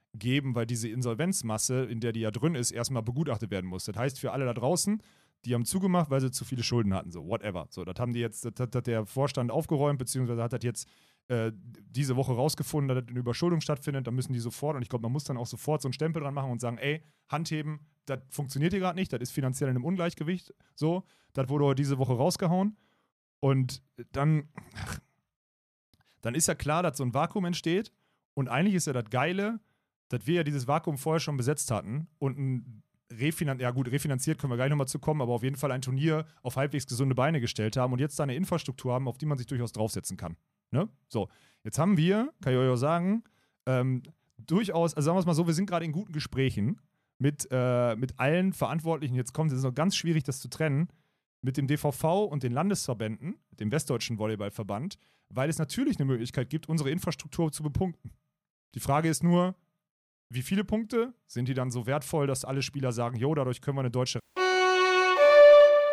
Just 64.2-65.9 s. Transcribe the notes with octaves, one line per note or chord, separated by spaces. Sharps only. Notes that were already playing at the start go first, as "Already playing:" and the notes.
F#4
D5